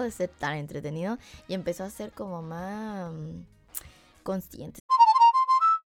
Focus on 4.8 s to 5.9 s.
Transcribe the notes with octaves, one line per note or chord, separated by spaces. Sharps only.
C6
A#5
A5
C6
A#5
C6
C6
E6